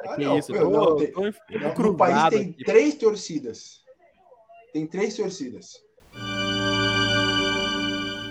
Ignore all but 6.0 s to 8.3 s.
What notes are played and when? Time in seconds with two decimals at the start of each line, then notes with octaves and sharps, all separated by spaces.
6.17 A1 G3 D4 D6 F#6 G6